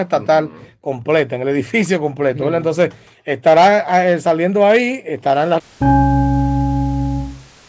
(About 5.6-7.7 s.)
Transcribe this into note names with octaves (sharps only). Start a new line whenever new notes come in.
B1 C3 C#4 G#5 G6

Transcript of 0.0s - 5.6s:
estatal completa, en el edificio completo. ¿verdad? Entonces, estará eh, saliendo ahí, estará en las